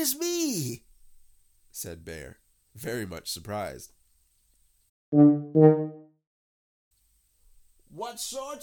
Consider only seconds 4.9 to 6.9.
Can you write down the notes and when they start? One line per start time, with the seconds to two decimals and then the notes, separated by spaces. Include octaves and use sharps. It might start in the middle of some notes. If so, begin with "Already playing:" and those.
5.13 D3
5.56 D#3